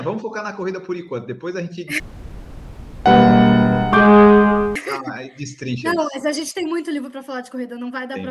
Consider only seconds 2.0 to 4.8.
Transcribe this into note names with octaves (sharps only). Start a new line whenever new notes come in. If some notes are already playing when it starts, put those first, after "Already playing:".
E1 G3 A#3 B4 F#5
G#3 G#4 D6 G6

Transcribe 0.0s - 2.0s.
não. Vamos focar na corrida por enquanto. Depois a gente